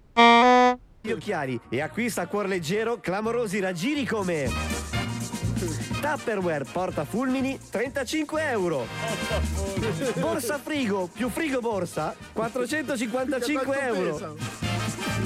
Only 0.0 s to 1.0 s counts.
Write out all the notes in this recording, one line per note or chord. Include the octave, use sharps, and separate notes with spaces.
A#3
B3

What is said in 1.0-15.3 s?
gli occhiali e acquista a cuor leggero clamorosi raggiri come Tupperware porta fulmini 35 euro. Borsa frigo più frigo borsa 455 euro.